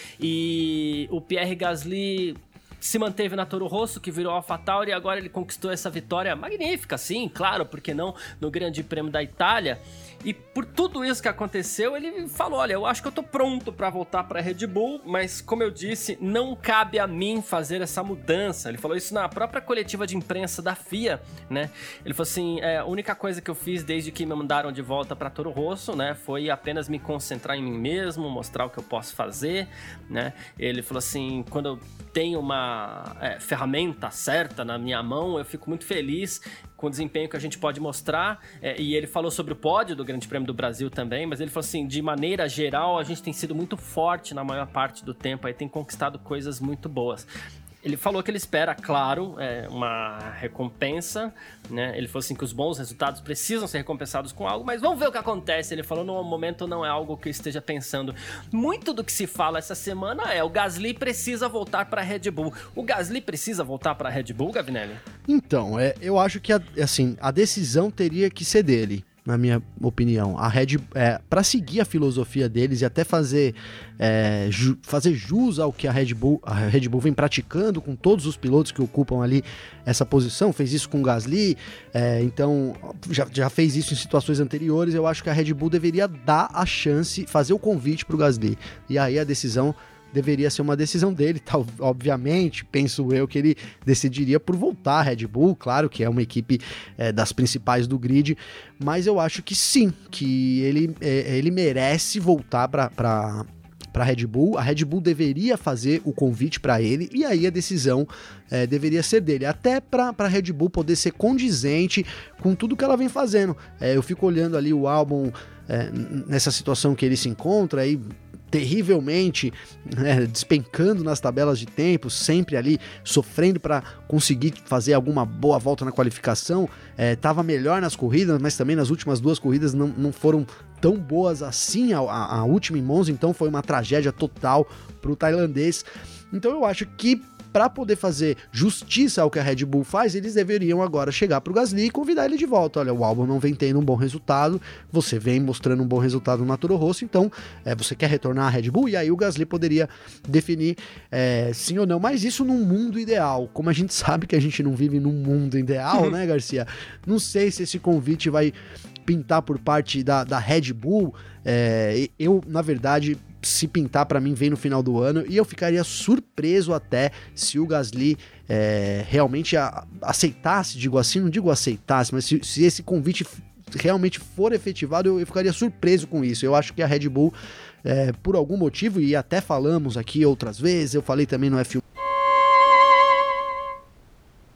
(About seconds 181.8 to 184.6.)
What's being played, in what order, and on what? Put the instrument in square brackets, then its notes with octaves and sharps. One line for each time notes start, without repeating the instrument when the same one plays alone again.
[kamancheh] C#5 C6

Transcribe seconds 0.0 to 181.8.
E o Pierre Gasly se manteve na Toro Rosso, que virou AlphaTauri, e agora ele conquistou essa vitória magnífica, sim, claro, porque não no Grande Prêmio da Itália. E por tudo isso que aconteceu, ele falou: Olha, eu acho que eu tô pronto para voltar para Red Bull, mas como eu disse, não cabe a mim fazer essa mudança. Ele falou isso na própria coletiva de imprensa da FIA, né? Ele falou assim: é, a única coisa que eu fiz desde que me mandaram de volta para Toro Rosso, né, foi apenas me concentrar em mim mesmo, mostrar o que eu posso fazer, né? Ele falou assim: quando eu tenho uma é, ferramenta certa na minha mão, eu fico muito feliz com o desempenho que a gente pode mostrar. É, e ele falou sobre o pódio do Grande Prêmio do Brasil também, mas ele falou assim: de maneira geral, a gente tem sido muito forte na maior parte do tempo, aí tem conquistado coisas muito boas. Ele falou que ele espera, claro, é, uma recompensa, né? Ele falou assim que os bons resultados precisam ser recompensados com algo, mas vamos ver o que acontece. Ele falou no momento não é algo que eu esteja pensando. Muito do que se fala essa semana é o Gasly precisa voltar para Red Bull. O Gasly precisa voltar para Red Bull, Gavinelli? Então, é, eu acho que a, assim, a decisão teria que ser dele na minha opinião. A Red é, para seguir a filosofia deles e até fazer é, ju, fazer jus ao que a Red Bull a Red Bull vem praticando com todos os pilotos que ocupam ali essa posição, fez isso com o Gasly, é, então já, já fez isso em situações anteriores. Eu acho que a Red Bull deveria dar a chance, fazer o convite para o Gasly e aí a decisão deveria ser uma decisão dele, tal, obviamente, penso eu que ele decidiria por voltar à Red Bull, claro que é uma equipe é, das principais do grid, mas eu acho que sim, que ele, é, ele merece voltar para para a Red Bull. A Red Bull deveria fazer o convite para ele e aí a decisão é, deveria ser dele, até para a Red Bull poder ser condizente com tudo que ela vem fazendo. É, eu fico olhando ali o álbum é, nessa situação que ele se encontra aí terrivelmente, né, despencando nas tabelas de tempo, sempre ali sofrendo para conseguir fazer alguma boa volta na qualificação. Estava melhor nas corridas, mas também nas últimas duas corridas não, não foram tão boas assim a, a, a última em Monza, então foi uma tragédia total para o tailandês. Então eu acho que para poder fazer justiça ao que a Red Bull faz, eles deveriam agora chegar para o Gasly e convidar ele de volta. Olha, o álbum não vem tendo um bom resultado, você vem mostrando um bom resultado no Toro Rosso, então é, você quer retornar à Red Bull? E aí o Gasly poderia definir é, sim ou não, mas isso num mundo ideal. Como a gente sabe que a gente não vive num mundo ideal, né, Garcia? Não sei se esse convite vai pintar por parte da, da Red Bull. É, eu, na verdade, se pintar para mim vem no final do ano e eu ficaria surpreso até se o Gasly é, realmente a, aceitasse, digo assim, não digo aceitasse, mas se, se esse convite realmente for efetivado, eu, eu, ficaria surpreso com isso. Eu acho que a Red Bull, é, por algum motivo, e até falamos aqui outras vezes, eu falei também no F1